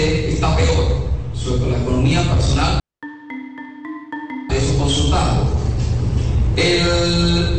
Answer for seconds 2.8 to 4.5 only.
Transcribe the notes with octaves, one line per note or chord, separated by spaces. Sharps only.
D4
C4
D4
D#4
D4
C4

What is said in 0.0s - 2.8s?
que está peor sobre la economía personal